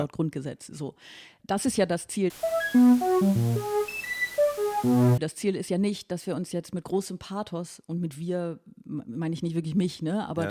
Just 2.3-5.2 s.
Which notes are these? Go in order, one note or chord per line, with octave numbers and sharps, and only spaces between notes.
E5
G#6
B3
F#4
G3
A#2
G#4
E7
B6
D5
G#4
B2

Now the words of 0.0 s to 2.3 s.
laut Grundgesetz. So, das ist ja das Ziel.